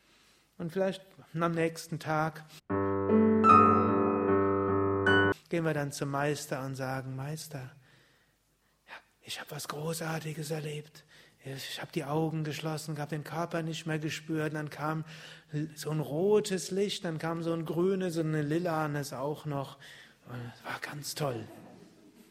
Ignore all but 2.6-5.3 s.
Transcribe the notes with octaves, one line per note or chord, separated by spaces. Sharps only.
G2
A3
E6
G2 D#6
G2
G2
G2
G2 F#6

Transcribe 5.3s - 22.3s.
gehen wir dann zum Meister und sagen, Meister, ich habe was Großartiges erlebt. Ich habe die Augen geschlossen, habe den Körper nicht mehr gespürt. Dann kam so ein rotes Licht, dann kam so ein grünes und ein lilanes auch noch. Und es war ganz toll.